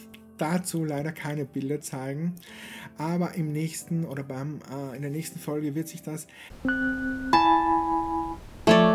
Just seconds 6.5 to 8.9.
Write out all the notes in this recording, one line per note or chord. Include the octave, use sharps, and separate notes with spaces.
C4 F#6
E4 G#5 A5 B5
F3 A3 C#5 D5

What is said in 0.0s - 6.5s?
dazu leider keine Bilder zeigen. Aber im nächsten oder beim, äh, in der nächsten Folge wird sich das